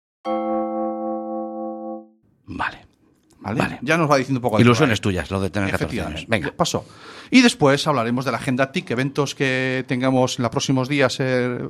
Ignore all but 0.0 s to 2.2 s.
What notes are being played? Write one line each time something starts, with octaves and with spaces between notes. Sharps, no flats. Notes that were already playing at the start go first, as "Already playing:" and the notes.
A3 E4 C5 F5 G5 C#6